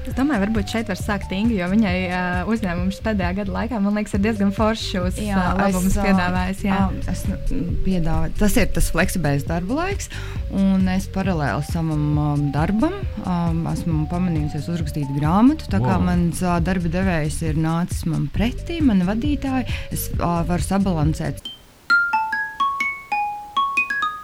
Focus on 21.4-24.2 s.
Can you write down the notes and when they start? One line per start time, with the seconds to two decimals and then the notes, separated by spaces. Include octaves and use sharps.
21.45 G7
21.90 F6
22.13 A5
22.33 G#6
22.60 C#6
22.80 C#7
23.12 G#5
23.57 C#6
23.77 D#7
23.90 G#6
24.02 D#6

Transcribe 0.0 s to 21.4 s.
Es domāju, varbūt šeit var sākt Inga, jo viņai uh, uzņēmums pēdējā gada laikā, man liekas, ir diezgan foršs šos jā, uh, labumus piedāvājis. Jā. Uh, es piedāvāju, tas ir tas fleksibls darba laiks, un es paralēli savam um, darbam um, esmu pamanījusies uzrakstīt grāmatu. Tā wow. kā mans uh, darba devējs ir nācis man pretī, man vadītāji, es uh, varu sabalansēt